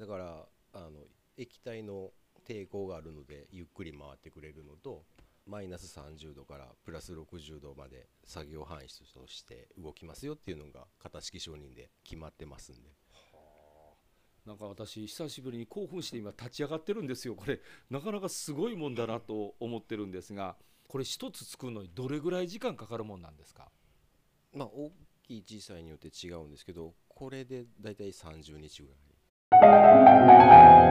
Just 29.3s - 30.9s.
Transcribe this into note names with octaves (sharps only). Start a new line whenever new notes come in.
F#5
G#3 D#5 F5
G5
E5 F#5
C4
F5 G5
B2
F#5 G#5
G#5
E2 F5 G5